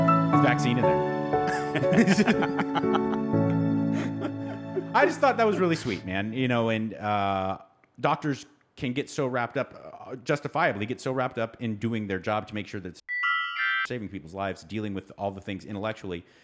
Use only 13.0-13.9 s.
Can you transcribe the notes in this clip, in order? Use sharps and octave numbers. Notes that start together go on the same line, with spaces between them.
B6
D6 E6 F6 B6 F7
F6 G6 A6 B6 C7 D7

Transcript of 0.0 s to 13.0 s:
There's vaccine in there. I just thought that was really sweet, man. You know, and uh, doctors can get so wrapped up, uh, justifiably get so wrapped up in doing their job to make sure that they're